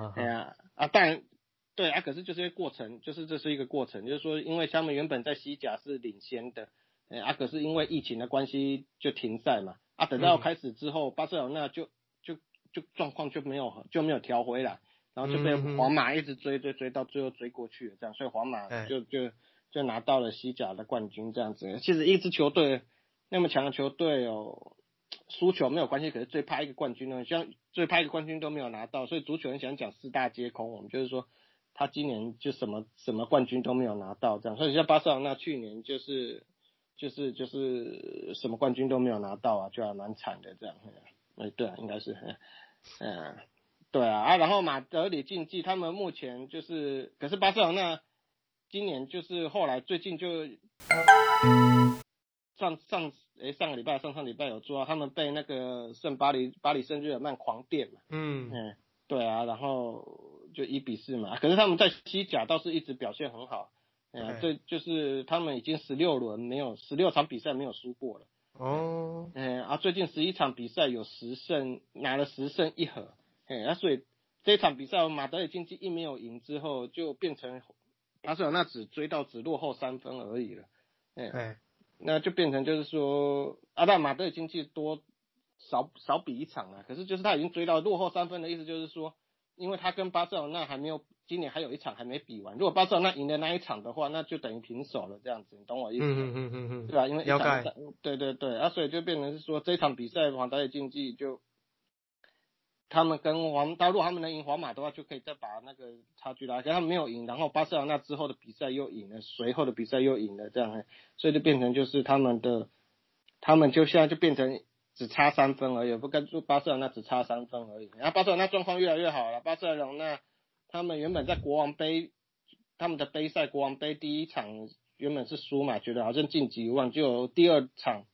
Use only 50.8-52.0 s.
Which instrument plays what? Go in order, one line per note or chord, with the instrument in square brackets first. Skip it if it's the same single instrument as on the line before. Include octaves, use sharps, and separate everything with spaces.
[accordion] E3 [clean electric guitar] F5 [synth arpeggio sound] C7
[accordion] A4 B5 [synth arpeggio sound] G5 G6
[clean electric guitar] B2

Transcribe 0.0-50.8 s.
哎呀，啊，但对啊，可是就是一个过程，就是这是一个过程，就是说，因为他们原本在西甲是领先的，哎啊，可是因为疫情的关系就停赛嘛，啊，等到开始之后，巴塞罗那就就就状况就没有就没有调回来，然后就被皇马一直追追追到最后追过去了，这样，所以皇马就就就拿到了西甲的冠军这样子。其实一支球队。那么强的球队哦，输球没有关系，可是最怕一个冠军呢，像最怕一个冠军都没有拿到，所以足球人想讲四大皆空，我们就是说他今年就什么什么冠军都没有拿到这样，所以像巴塞罗那去年就是就是就是什么冠军都没有拿到啊，就还蛮惨的这样，哎对啊，应该是，嗯对啊啊，然后马德里竞技他们目前就是，可是巴塞罗那今年就是后来最近就。